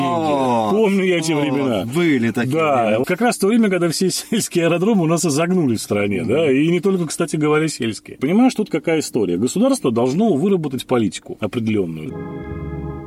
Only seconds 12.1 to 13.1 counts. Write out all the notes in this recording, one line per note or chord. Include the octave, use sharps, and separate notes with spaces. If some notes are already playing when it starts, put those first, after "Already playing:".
Already playing: F#2 C#3 E3 G#3 G#4
D2 C#3 E3